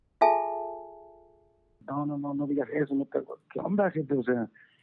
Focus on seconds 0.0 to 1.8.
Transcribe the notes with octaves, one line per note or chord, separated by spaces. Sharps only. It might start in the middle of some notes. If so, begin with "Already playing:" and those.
F4 G#4 A4 E5 G#5 A5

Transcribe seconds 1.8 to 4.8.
No, no, no, no digas eso. No ¿Qué onda, gente? O sea,